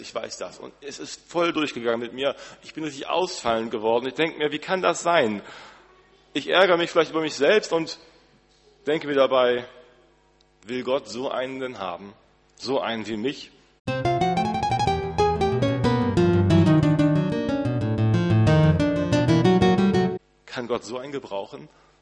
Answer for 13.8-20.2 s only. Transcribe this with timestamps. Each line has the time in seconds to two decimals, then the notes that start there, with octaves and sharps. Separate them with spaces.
13.87 C3 C4 C5
14.05 C3 F4 F5
14.21 F3 F#4 F#5
14.37 A3 G5
14.45 G#5
14.54 E2 G5
14.63 G#5
14.70 B2 G5
14.79 G#5
14.86 E2 G4 G5
15.03 E2
15.18 E2 G#4 G#5
15.35 A3
15.41 G4 G5
15.52 B2
15.62 C#4 C#5
15.68 B2
15.84 A#3 B3 B4
16.02 G2
16.17 G2 F3 F4
16.33 G2
16.50 E3 F#3 E4
16.66 C3 D#3 D#4
16.83 D#3 D4
16.99 D#3 D4
17.16 F#3
17.32 A#3
17.49 C#4
17.65 B2
17.81 A2
17.98 A2
18.14 F3
18.30 A2
18.47 F2 D#3 D#4
18.63 F2
18.80 F2 D4
18.96 F3
19.12 B2 D4
19.28 E3 A#3 E4
19.45 F#3 G3 F#4
19.61 F#3 A#3 F#4
19.78 G3 A3 G4
19.94 C3 F#3 F#4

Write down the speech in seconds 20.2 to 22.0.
Kann Gott so einen gebrauchen?